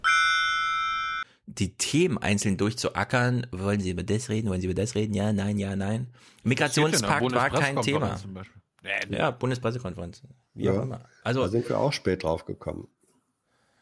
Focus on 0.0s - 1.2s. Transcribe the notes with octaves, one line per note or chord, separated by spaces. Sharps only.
E6 F#6 G6 C7 D7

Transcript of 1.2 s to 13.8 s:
die Themen einzeln durchzuackern. Wollen Sie über das reden? Wollen Sie über das reden? Ja, nein, ja, nein. Migrationspakt war kein Thema. Ja, Bundespressekonferenz. Wie auch Ja, immer. Also, da sind wir auch spät drauf gekommen.